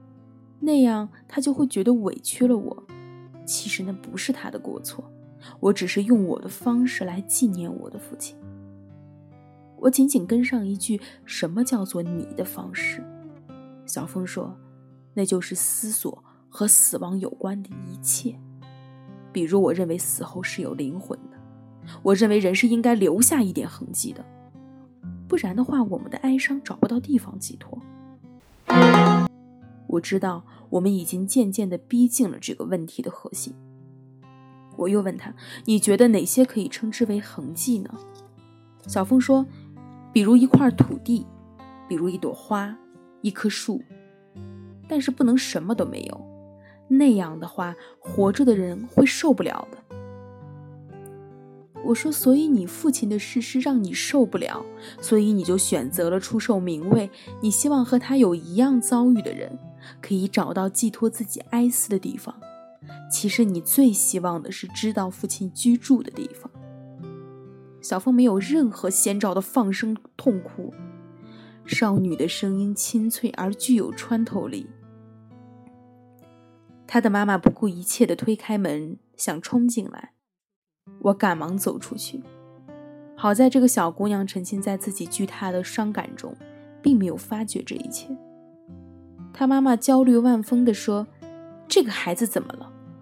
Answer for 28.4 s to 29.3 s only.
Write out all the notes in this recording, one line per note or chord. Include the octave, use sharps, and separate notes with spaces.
F3 B3 F4 A#4
A#4
G#4
G#4